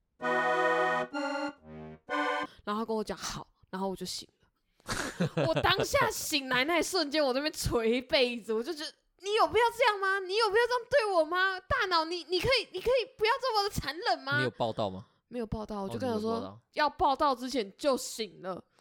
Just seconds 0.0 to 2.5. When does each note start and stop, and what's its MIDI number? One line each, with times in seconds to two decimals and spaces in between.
0.22 1.02 52
0.22 1.02 59
0.22 1.02 66
0.22 1.02 71
0.22 1.02 75
1.13 1.48 61
1.13 1.48 62
1.13 1.48 89
1.59 1.94 39
2.10 2.43 62
2.10 2.43 71
2.10 2.43 72
2.10 2.43 74
2.10 2.43 78
2.10 2.43 84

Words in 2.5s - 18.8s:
然后他跟我讲好，然后我就醒了。我当下醒来那一瞬间，我这边捶被子，我就觉得你有必要这样吗？你有必要这样对我吗？大脑，你你可以你可以不要这么的残忍吗？你有报道吗？没有报道，我就跟他说、哦、要报道之前就醒了。